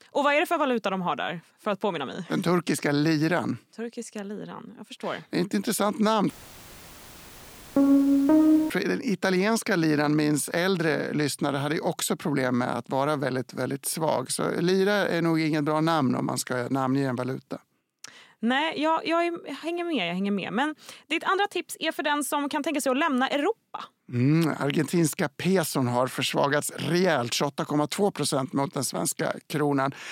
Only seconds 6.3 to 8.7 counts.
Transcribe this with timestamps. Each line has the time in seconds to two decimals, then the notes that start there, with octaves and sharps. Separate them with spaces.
7.76 C#4
8.29 D#4